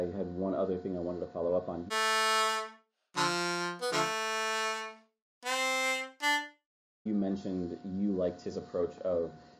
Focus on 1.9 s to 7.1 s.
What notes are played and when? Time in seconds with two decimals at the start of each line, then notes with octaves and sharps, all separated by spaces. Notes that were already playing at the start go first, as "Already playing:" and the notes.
Already playing: A3
3.17 D3 F3
3.81 B3
3.92 D3 F3 A3
5.45 C4
6.22 D4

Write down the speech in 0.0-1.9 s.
had one other thing I wanted to follow up on.